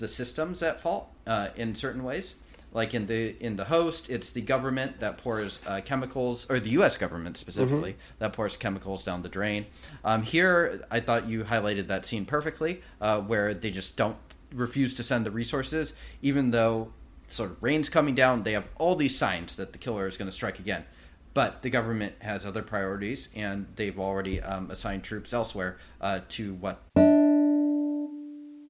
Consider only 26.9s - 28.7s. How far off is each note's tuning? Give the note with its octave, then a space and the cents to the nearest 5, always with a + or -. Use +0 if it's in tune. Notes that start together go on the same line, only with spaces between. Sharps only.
D4 +0 E5 -45